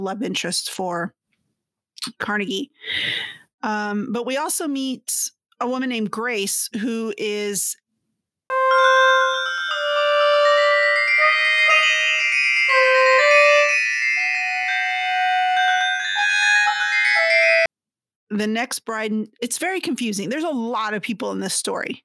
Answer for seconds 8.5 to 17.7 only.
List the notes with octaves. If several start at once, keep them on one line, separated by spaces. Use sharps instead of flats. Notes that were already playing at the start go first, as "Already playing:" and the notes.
Already playing: C5
F6
G6
F#6
G6
G6
F#6
F6
E6
E6
D5 D#6
D6
E6
E6
A#6
B6
B6
B6
C7
C7 D7
D#5 C7
B6
C7
C7
D#5 D#7 F7
E7 F#7
E7 F#7
C7 D7
C#7 D#7
C7 D7
C7
C5 B6
A6
A#6
A#6
D5 A6
C#7 D#7
D7 E7
D7 E7
C#7 D#7
B6
C7
F#5 B6
A#6
G6
G6
F#6
G6
G#6
A6
G#5 G#6
G#6
A6
A#6
G#5 E6
F#6
C7
B6 C#7
E5 B6 C#7
C7 D7
C#7 D#7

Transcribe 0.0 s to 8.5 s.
love interest for carnegie. Um but we also meet a woman named grace who is